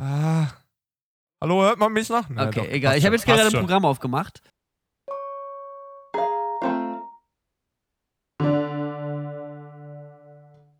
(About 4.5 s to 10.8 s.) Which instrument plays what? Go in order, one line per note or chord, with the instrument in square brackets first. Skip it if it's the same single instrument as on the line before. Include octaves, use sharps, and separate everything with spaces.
[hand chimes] C#5 C#6
[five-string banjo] G#4 F5 [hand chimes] A#5
[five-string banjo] A3 C4 F4
[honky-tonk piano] D3 D4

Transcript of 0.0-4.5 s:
Ah. Hallo, hört man mich noch? Na, Okay, doch, egal. Ich habe jetzt gerade ein. Programm aufgemacht.